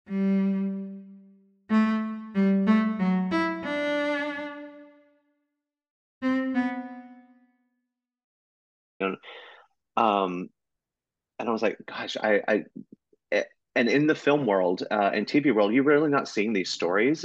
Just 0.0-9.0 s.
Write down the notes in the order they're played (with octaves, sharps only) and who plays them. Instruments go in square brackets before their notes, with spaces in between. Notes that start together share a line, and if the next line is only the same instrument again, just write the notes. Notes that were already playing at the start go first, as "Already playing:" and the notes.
[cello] G3
A3
G3
A3
F#3
E4
D4
C4
B3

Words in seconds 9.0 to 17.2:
And um and I was like, gosh, I I and in the film world uh, and TV world, you're really not seeing these stories.